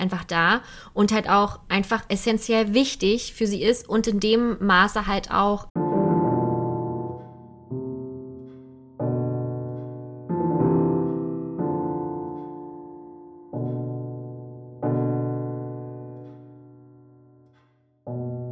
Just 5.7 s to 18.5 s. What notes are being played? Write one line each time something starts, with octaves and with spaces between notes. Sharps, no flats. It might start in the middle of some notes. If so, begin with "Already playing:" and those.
D3 F3
E3 G3
D3 F3
B2 D3
C3
B2 D3
F3
E3
D3
C3 E3
D3 F3
B2 D3
B2 D3
B2